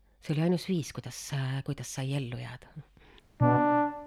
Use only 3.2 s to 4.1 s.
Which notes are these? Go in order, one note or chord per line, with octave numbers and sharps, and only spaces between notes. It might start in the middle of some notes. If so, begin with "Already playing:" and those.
B2 D4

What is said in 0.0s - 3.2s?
see oli ainus viis, kuidas, kuidas sai ellu jääda